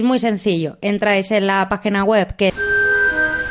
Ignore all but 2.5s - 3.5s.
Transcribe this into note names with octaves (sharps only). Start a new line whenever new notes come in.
G#4 G6
B4
D#4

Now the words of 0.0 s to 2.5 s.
muy sencillo. Entráis en la página web que